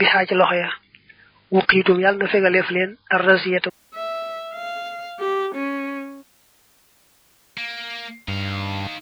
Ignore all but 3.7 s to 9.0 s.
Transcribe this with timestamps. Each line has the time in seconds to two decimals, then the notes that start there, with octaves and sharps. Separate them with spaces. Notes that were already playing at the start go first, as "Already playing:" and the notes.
3.94 E5
4.53 F5
5.19 G4
5.55 C#4
7.58 A#3
8.28 G2 D#4 F5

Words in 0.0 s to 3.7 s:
bi xaaja loxo ya. Wuqiitum yàlla na fegaleef leen arrasiyata